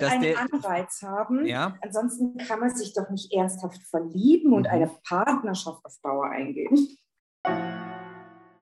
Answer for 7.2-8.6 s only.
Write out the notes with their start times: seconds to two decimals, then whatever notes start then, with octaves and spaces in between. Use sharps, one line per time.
7.45 A2 F3 F#4 C#5 F#5